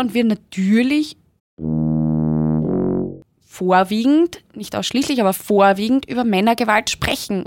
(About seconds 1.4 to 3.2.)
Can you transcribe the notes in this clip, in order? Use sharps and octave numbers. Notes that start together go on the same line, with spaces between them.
D#2
F#1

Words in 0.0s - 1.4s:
und wir natürlich